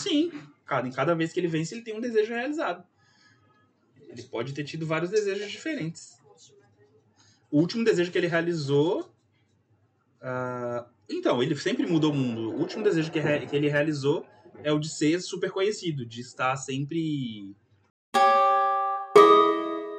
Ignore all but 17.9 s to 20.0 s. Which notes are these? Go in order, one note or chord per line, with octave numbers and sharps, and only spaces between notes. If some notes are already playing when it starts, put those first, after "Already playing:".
G4 C#5
E4 G#4 D#5 D6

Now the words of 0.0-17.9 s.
Sim. Cada, em cada vez que ele vence, ele tem um desejo realizado. Ele pode ter tido vários desejos diferentes. O último desejo que ele realizou. Uh, então, ele sempre mudou o mundo. O último desejo que, que, ele realizou é o de ser super conhecido, de estar sempre.